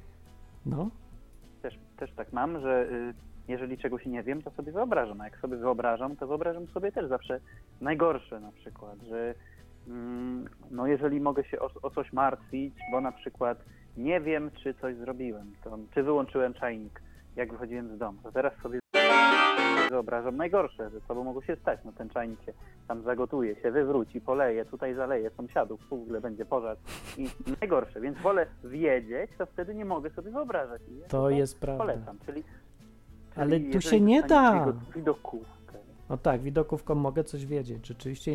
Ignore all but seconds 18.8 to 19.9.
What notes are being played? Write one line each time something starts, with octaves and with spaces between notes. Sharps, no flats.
A3 D4 G4
A#3 C#4
D4 D#4 G4
A#2 F3 C4 C#4
C#3 E3 F3 G#3 A3 E5